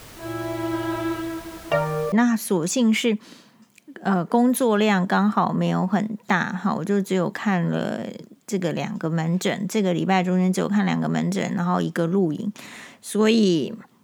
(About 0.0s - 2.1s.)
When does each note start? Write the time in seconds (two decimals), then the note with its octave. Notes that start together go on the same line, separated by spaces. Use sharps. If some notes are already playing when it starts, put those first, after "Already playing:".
0.19 A#2 E4
1.72 D#3 A#4 D5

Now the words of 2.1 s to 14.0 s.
那所幸是。呃，工作量刚好没有很大，哈，我就只有看了这个两个门诊，这个礼拜中间只有看两个门诊，然后一个录影，所以